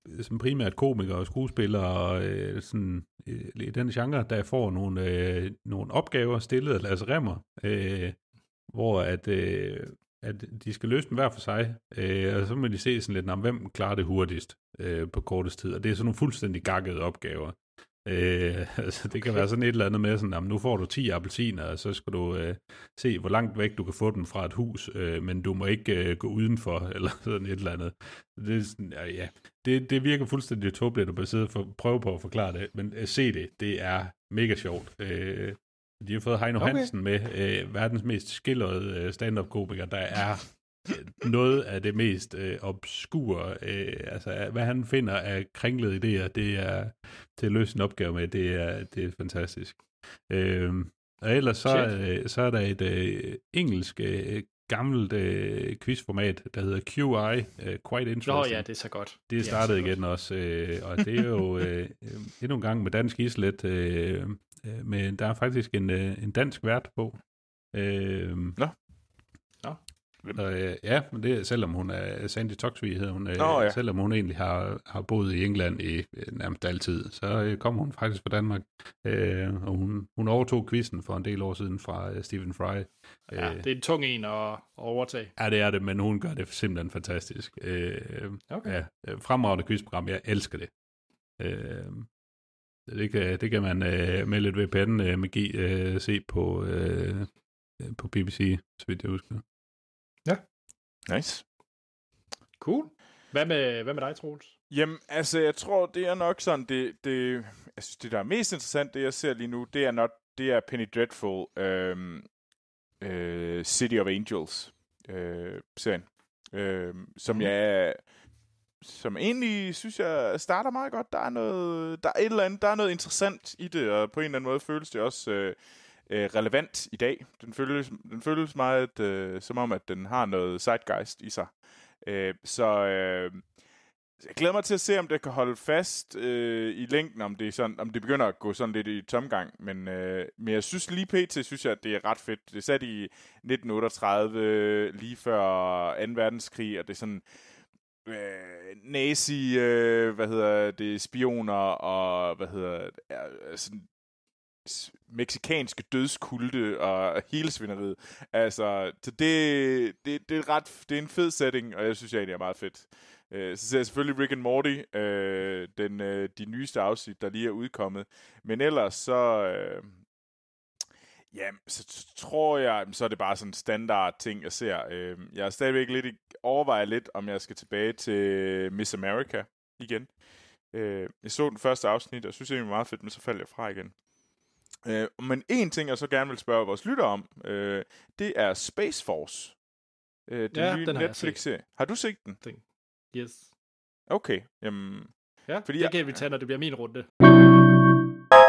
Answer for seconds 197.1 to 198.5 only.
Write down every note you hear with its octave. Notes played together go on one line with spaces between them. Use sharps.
C3 F#3 D4 E4 C#6 G6
C5 E5 G#5 A#5 D#6 G#6